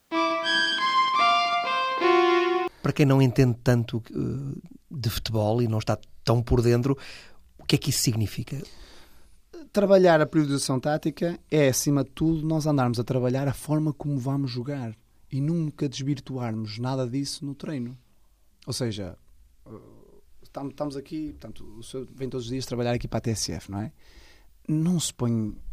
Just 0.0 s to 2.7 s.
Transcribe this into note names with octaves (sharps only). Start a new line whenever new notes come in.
E4 D6
G6 G#6
C6
F5 D6
C5
F4 F#4